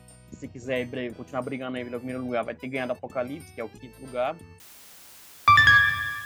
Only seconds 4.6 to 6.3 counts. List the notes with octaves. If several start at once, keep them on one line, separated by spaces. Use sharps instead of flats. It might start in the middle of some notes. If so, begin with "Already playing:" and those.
D6
A6
G#6